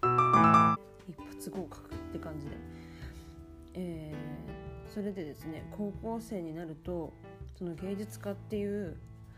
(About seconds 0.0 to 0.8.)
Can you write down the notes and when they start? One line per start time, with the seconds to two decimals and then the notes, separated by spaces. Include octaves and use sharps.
0.03 B2 E6
0.18 D6
0.33 A2 E3 D6
0.44 E6
0.54 D6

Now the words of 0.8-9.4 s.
一発合格って感じで。えー、それでですね高校生になるとその芸術家っていう